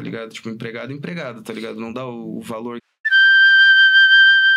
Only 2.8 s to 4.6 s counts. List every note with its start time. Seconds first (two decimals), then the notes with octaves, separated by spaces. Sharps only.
3.05 A6
3.10 G6